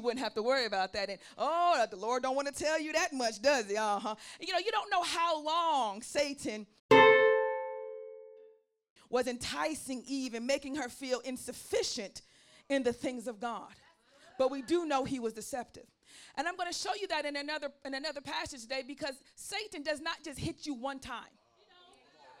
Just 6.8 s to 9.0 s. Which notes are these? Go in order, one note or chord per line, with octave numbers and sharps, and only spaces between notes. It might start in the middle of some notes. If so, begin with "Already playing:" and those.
A4 C5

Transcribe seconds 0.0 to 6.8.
wouldn't have to worry about that. And oh, the Lord don't want to tell you that much, does he? Uh-huh. You know, you don't know how long Satan